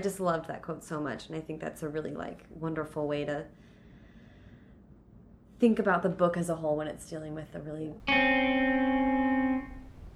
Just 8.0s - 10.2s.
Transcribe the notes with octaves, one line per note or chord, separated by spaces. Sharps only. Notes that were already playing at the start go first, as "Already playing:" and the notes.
C4 C#4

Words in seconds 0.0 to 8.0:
just loved that quote so much and i think that's a really like wonderful way to think about the book as a whole when it's dealing with the really